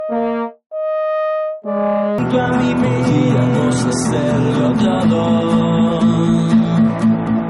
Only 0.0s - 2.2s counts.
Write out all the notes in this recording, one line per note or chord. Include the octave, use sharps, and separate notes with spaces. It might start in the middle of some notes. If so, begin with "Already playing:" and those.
Already playing: D#5
A#3
D#5
G#3 D5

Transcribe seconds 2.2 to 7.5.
a mí. Podíamos hacerlo todo.